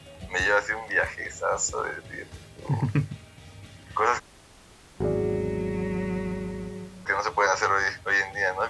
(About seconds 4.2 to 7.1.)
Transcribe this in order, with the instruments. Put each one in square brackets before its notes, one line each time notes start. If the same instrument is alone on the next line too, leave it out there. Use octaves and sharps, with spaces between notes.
[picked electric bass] G#1 E2 [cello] F#3 [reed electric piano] F#4 G#4 D5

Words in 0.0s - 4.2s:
me lleva así un viajezazo de tiempo. Cosas